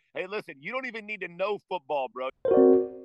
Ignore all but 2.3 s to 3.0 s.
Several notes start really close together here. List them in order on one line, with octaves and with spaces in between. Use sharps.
C5 A#4 F#4 D5 C4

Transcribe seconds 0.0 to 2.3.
Hey, listen, you don't even need to know football, bro.